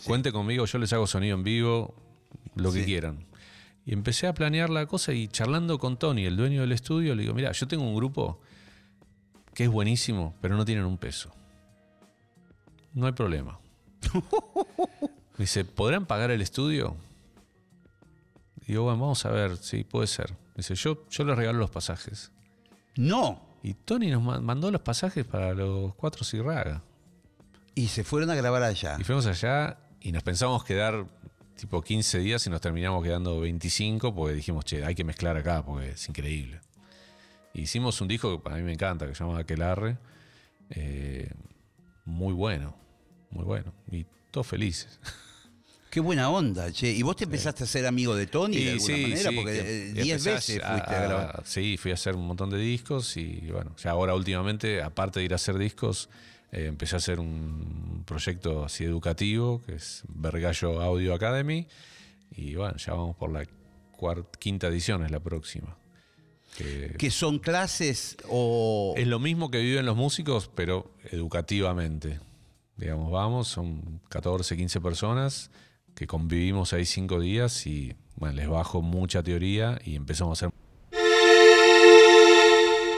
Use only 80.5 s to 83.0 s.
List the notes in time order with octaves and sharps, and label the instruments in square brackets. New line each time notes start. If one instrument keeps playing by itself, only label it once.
[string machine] F4 A4 A5 A#6